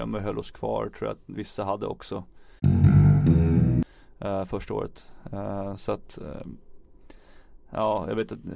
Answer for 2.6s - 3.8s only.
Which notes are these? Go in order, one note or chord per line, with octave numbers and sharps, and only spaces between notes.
F#1
G1
E2
B1